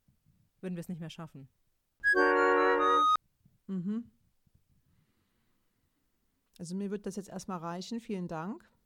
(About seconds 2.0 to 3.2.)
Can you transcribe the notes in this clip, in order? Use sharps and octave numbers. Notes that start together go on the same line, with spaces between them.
G#6
D4 F#4 A#4 C#5 G6
F6
E6
D#6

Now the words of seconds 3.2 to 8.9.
Mhm. Also mir wird das jetzt erstmal reichen. Vielen Dank.